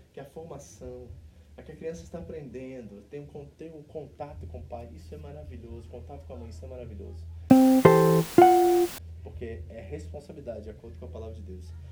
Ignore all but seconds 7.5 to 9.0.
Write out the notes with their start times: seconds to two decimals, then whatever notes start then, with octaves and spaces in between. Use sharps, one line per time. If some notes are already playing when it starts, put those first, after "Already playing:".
7.51 C4
7.85 E3 G4 A4 C5
8.38 F4 F#5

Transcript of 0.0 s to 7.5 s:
Que é a formação, é que a criança está aprendendo, tem um, tem um contato com o pai, isso é maravilhoso, contato com a mãe, isso é maravilhoso.